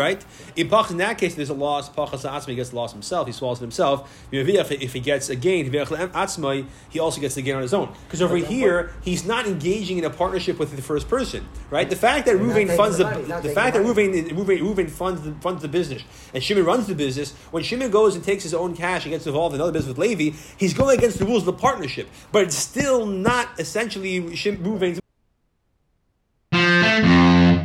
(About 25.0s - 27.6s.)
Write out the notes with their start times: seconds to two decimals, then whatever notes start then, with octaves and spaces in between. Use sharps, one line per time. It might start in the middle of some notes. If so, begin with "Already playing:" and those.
26.53 F3
26.82 A3
27.04 F2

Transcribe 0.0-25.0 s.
right? In Pach, in that case, there's a loss. Pachas Atzmai, he gets the loss himself. He swallows it himself. If he gets a gain, he also gets the gain on his own. Because over here, he's not engaging in a partnership with the first person, right? The fact that Ruvain funds the, the, the fact that Ruvain, Ruvain, Ruvain funds the, funds the business and Shimon runs the business. When Shimon goes and takes his own cash and gets involved in another business with Levi, he's going against the rules of the partnership, but it's still not essentially Ruvain's